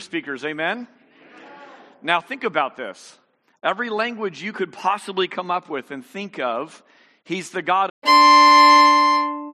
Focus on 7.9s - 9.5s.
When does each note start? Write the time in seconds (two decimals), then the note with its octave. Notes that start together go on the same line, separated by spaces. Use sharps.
8.06 D4 C6